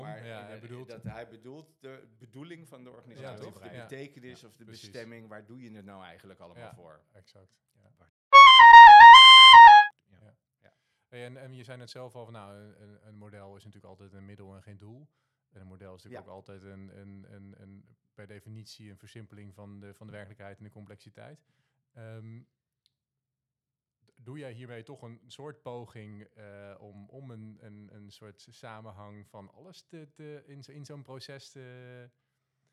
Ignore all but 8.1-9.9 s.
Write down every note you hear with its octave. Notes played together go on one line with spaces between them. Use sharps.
C#6
C6
A#5
A#5
G#5
A#5
C6
A#5
G#5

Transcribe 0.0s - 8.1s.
maar ja, hij bedoelt, dat hij bedoelt de bedoeling van de organisatie. of de betekenis of de bestemming. Waar doe je het nou eigenlijk allemaal voor? Exact. Ja.